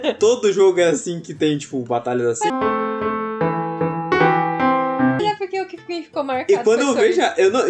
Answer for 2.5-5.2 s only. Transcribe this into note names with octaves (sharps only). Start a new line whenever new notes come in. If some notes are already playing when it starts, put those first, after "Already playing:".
Already playing: C4
A3
A3
E3
E3
F#4
E3 G4
C4
C3